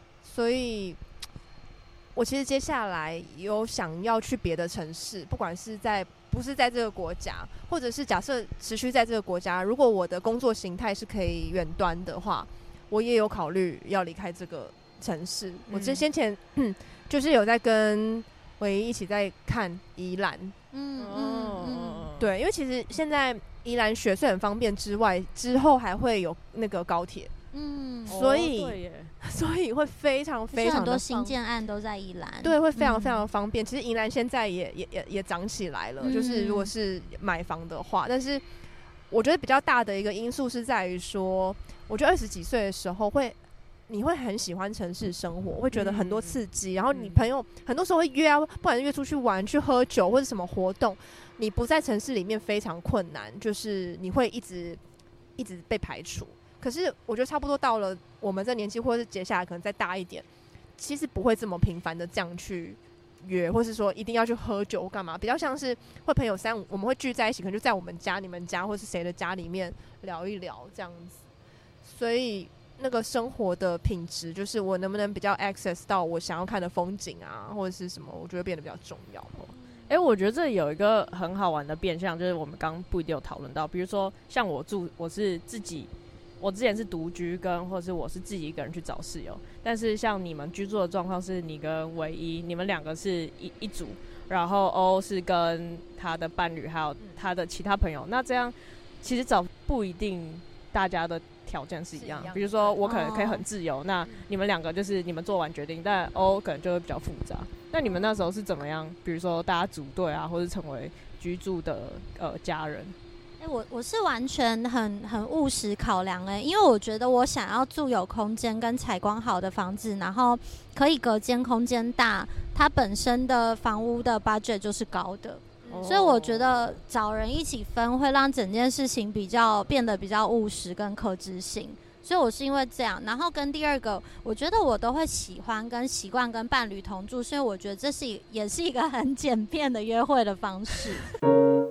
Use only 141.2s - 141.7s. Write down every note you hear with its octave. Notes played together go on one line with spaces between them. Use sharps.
C#3 A#4 C#5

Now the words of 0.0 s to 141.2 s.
所以，我其实接下来有想要去别的城市，不管是在不是在这个国家，或者是假设持续在这个国家，如果我的工作形态是可以远端的话，我也有考虑要离开这个城市。嗯、我之先前就是有在跟唯一一起在看宜兰，嗯嗯嗯，对，因为其实现在。宜兰学是很方便之外，之后还会有那个高铁，嗯，所以、哦、所以会非常非常很多新建案都在宜兰，对，会非常非常方便。嗯、其实宜兰现在也也也也涨起来了，嗯、就是如果是买房的话，但是我觉得比较大的一个因素是在于说，我觉得二十几岁的时候会。你会很喜欢城市生活，会觉得很多刺激，嗯、然后你朋友很多时候会约啊，不管是约出去玩、去喝酒或者什么活动，你不在城市里面非常困难，就是你会一直一直被排除。可是我觉得差不多到了我们这年纪，或者是接下来可能再大一点，其实不会这么频繁的这样去约，或是说一定要去喝酒干嘛，比较像是会朋友三五，我们会聚在一起，可能就在我们家、你们家，或是谁的家里面聊一聊这样子。所以 那个生活的品质，就是我能不能比较 access 到我想要看的风景啊，或者是什么，我觉得变得比较重要。哎、欸，我觉得这有一个很好玩的变相，就是我们刚不一定有讨论到，比如说像我住，我是自己。我之前是独居跟，或是我是自己一个人去找室友。但是像你们居住的状况是，你跟唯一，你们两个是一一组，然后欧是跟他的伴侣还有他的其他朋友。那这样其实找不一定大家的条件是一样。比如说我可能可以很自由，哦、那你们两个就是你们做完决定，但欧可能就会比较复杂。那你们那时候是怎么样？比如说大家组队啊，或是成为居住的呃家人？我我是完全很很务实考量哎，因为我觉得我想要住有空间跟采光好的房子，然后可以隔间空间大，它本身的房屋的 budget 就是高的，所以我觉得找人一起分会让整件事情比较变得比较务实跟可执行。所以我是因为这样，然后跟第二个，我觉得我都会喜欢跟习惯跟伴侣同住，所以我觉得这是也是一个很简便的约会的方式。